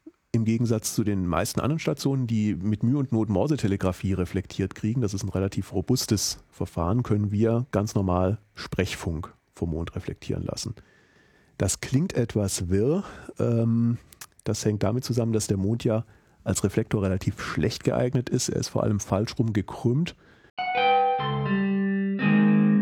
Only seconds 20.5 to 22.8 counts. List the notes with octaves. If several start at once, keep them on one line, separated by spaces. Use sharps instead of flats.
F#5
B4 G5
C#2 A4 C6
G3
D#3 G#3 A#3 C4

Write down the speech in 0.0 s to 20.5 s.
im Gegensatz zu den meisten anderen Stationen, die mit Mühe und Not Morsetelegrafie reflektiert kriegen, das ist ein relativ robustes Verfahren, können wir ganz normal Sprechfunk vom Mond reflektieren lassen. Das klingt etwas wirr. Ähm, das hängt damit zusammen, dass der Mond ja als Reflektor relativ schlecht geeignet ist. Er ist vor allem falsch rum gekrümmt.